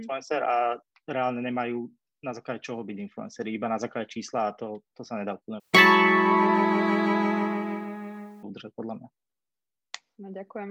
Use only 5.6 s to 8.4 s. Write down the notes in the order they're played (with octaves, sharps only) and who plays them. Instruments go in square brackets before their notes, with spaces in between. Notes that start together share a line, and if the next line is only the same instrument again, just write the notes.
[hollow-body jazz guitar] F#3 [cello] G#3 [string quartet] E4 [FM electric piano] A5 B5 C#6